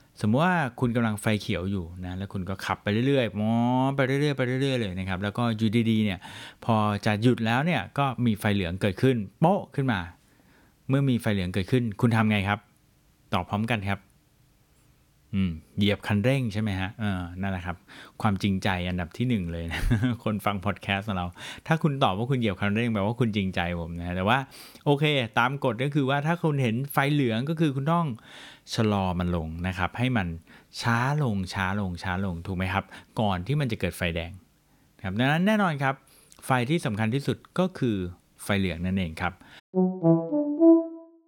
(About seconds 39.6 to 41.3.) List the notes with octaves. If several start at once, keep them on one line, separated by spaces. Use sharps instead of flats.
F#3
E3
D4
E4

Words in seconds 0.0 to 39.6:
สมมติว่าคุณกำลังไฟเขียวอยู่นะแล้วคุณก็ขับไปเรื่อยๆมอไปเรื่อยๆไปเรื่อยๆเลยนะครับแล้วก็อยู่ดีๆเนี่ยพอจะหยุดแล้วเนี่ยก็มีไฟเหลืองเกิดขึ้น โป๊ะขึ้นมาเมื่อมีไฟเหลืองเกิดขึ้น คุณทำไงครับตอบพร้อมกันครับเหยียบคันเร่งใช่ไหมฮะเออนั่นแหละครับความจริงใจอันดับที่หนึ่งเลยนะคนฟังพอดแคสต์ของเราถ้าคุณตอบว่าคุณเหยียบคันเร่งแปลว่าคุณจริงใจผมนะแต่ว่าโอเคตามกฎก็คือว่าถ้าคุณเห็นไฟเหลืองก็คือคุณต้องชะลอมันลงนะครับ ให้มันช้าลงช้าลงช้าลงถูกไหมครับก่อนที่มันจะเกิดไฟแดงครับดังนั้นแน่นอนครับไฟที่สำคัญที่สุดก็คือไฟเหลืองนั่นเองครับ